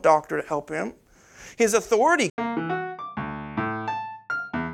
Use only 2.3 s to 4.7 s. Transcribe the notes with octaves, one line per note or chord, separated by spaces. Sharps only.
A#3
E3
F#4
D6
D2
A2
A5
F6
E2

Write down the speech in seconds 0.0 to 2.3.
doctor to help him. His authority